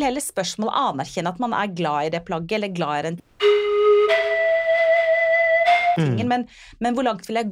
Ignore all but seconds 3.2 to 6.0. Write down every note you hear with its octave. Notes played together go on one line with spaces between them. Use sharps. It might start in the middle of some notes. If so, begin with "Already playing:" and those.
G#4
E5
F5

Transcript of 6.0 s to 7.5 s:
tingen. Men, men hvor langt vil jeg